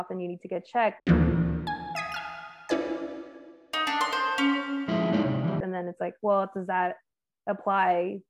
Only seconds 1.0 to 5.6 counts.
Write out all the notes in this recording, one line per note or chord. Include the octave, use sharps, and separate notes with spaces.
D2 A#2 D3 E3 F3 C4
G#5
E5 D#6 G#6 B6
G#5 F6 E7
C#4 E4 B4 D5 G#5
D#4
D4
C6
C5
C#4
F3 G#3 E4
G#3 D#4 C#5 D5
C3
E3 G3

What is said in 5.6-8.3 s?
and then it's like well does that apply